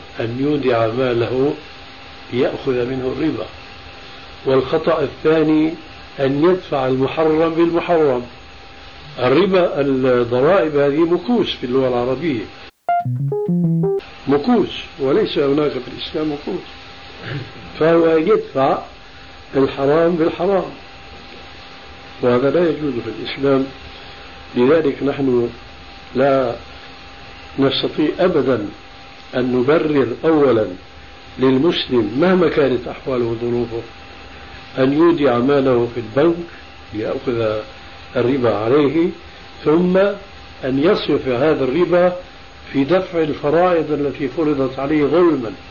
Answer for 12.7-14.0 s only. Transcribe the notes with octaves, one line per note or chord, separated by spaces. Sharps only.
F5
B2
C#3
G#4
F3
E3
G4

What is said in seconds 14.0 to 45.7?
مكوس وليس هناك في الإسلام مكوس. فهو يدفع الحرام بالحرام. وهذا لا يجوز في الإسلام. لذلك نحن لا نستطيع أبدا أن نبرر أولا للمسلم مهما كانت أحواله وظروفه أن يودع ماله في البنك ليأخذ الربا عليه ثم أن يصرف هذا الربا في دفع الفرائض التي فرضت عليه ظلما